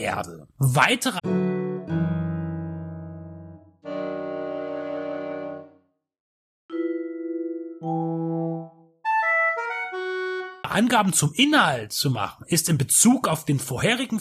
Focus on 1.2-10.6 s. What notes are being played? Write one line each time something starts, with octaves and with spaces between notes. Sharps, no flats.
D3 F#3 F#4 G#4 B4 E5
F#2 E3 D#4
F#2 D#3 F#3 D4
E4 F4 B4
E3 G5 G#5
A5
E5
A#4
F#5
F#4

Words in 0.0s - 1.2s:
Erde. Weitere